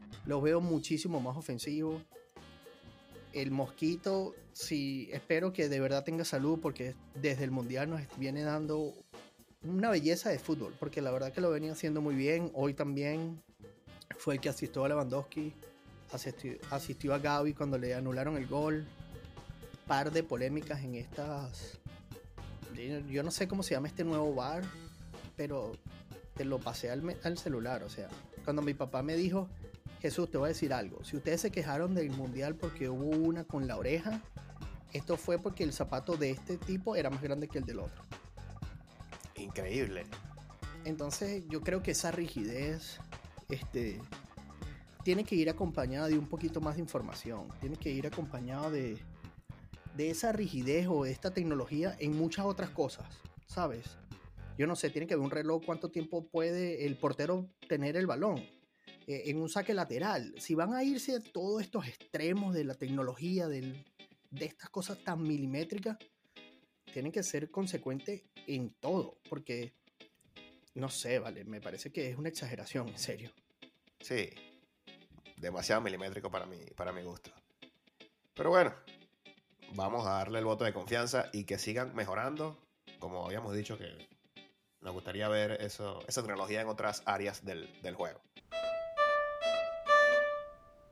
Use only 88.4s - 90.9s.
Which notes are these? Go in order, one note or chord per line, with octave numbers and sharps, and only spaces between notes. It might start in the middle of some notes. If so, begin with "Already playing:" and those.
E5
D5
E5
D5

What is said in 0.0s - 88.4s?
Los veo muchísimo más ofensivos. El Mosquito, sí, espero que de verdad tenga salud porque desde el Mundial nos viene dando una belleza de fútbol, porque la verdad que lo venía haciendo muy bien. Hoy también fue el que asistió a Lewandowski, asistió, asistió a Gaby cuando le anularon el gol. Par de polémicas en estas. Yo no sé cómo se llama este nuevo bar, pero te lo pasé al, al celular. O sea, cuando mi papá me dijo, Jesús, te voy a decir algo. Si ustedes se quejaron del mundial porque hubo una con la oreja, esto fue porque el zapato de este tipo era más grande que el del otro. Increíble. Entonces yo creo que esa rigidez este, tiene que ir acompañada de un poquito más de información. Tiene que ir acompañada de, de esa rigidez o de esta tecnología en muchas otras cosas, ¿sabes? Yo no sé, tiene que haber un reloj cuánto tiempo puede el portero tener el balón eh, en un saque lateral. Si van a irse a todos estos extremos de la tecnología, del- de estas cosas tan milimétricas, tienen que ser consecuentes en todo, porque no sé, vale, me parece que es una exageración, en serio. Sí. Demasiado milimétrico para mi, para mi gusto. Pero bueno, vamos a darle el voto de confianza y que sigan mejorando. Como habíamos dicho que nos gustaría ver eso, esa tecnología en otras áreas del, del juego.